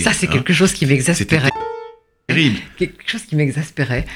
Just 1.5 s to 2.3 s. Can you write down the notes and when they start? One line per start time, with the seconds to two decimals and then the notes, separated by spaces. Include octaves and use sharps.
1.51 A5
1.55 A4
1.60 A#4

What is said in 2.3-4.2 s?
terrible. Quelque chose qui m'exaspérait.